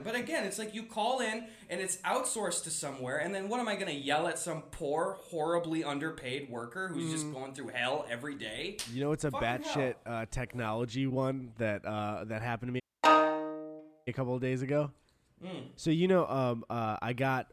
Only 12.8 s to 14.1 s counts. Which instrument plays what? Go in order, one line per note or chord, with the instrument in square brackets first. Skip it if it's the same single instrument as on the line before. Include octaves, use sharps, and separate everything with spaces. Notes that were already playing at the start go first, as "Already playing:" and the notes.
[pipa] D#3 A#5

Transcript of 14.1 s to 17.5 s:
a couple of days ago. Hmm. So you know, um, uh, I got.